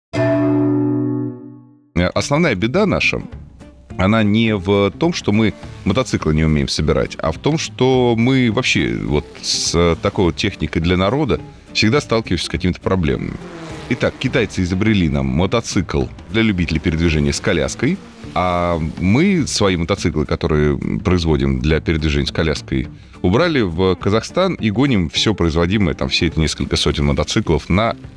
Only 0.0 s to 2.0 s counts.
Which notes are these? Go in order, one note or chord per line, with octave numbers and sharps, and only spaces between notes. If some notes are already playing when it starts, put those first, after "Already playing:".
B2 D4 E4